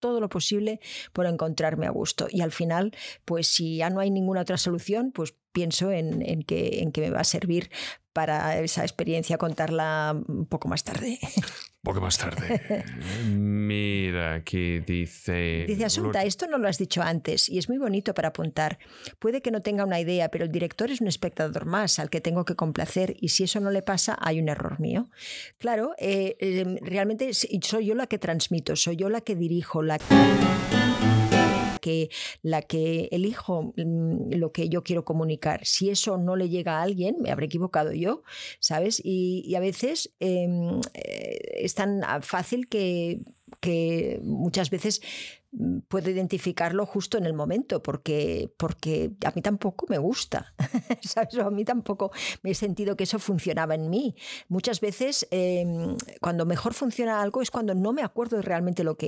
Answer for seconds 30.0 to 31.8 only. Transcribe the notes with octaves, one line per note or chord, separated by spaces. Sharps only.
C#3 G3 C#4 G4
F#3
B3 D4
A2
G3 B3 E4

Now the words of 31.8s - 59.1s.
que, la que elijo mm, lo que yo quiero comunicar. Si eso no le llega a alguien, me habré equivocado yo, ¿sabes? Y, a veces em, eh, es tan fácil que que muchas veces puedo identificarlo justo en el momento, porque, porque a mí tampoco me gusta, ¿sabes? a mí tampoco me he sentido que eso funcionaba en mí. Muchas veces, em, cuando mejor funciona algo es cuando no me acuerdo realmente lo que